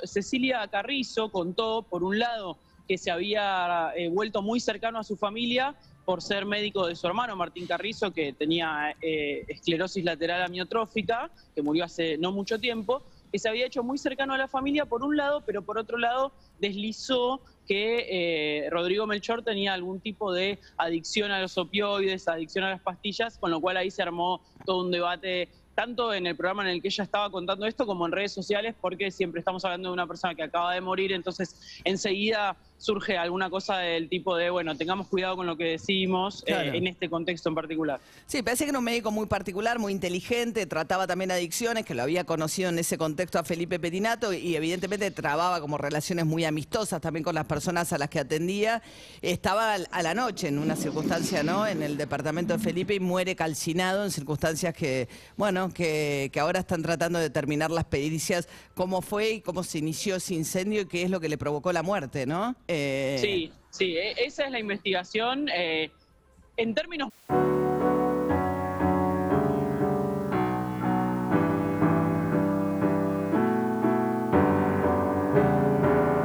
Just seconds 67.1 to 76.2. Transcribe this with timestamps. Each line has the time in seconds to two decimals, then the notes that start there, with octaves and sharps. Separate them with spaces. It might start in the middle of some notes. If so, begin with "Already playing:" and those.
67.29 D2 D3 F#3 B3 F#4
67.79 D2 D3 F#3 B3 F#4
68.29 F#2 D3 F#3 C#4
68.80 F#2 D3 F#3 C#4
69.30 D2 C#3 G3
69.80 D2 C#3 G3
70.31 B1 B2 F#3
70.81 B1 B2 F#3
71.30 A1 G2 E3
71.81 A1 G2 E3
72.32 G2 E3 G3
72.81 G2 E3 G3
73.32 B2 A3 E4
73.82 B2 A3 E4
74.32 G1 F#2 D3 G3 B3
74.82 G1 F#2 D3 G3 B3
75.33 F#1 E2 C#3 G3 D4
75.83 F#1 E2 C#3 G3 D4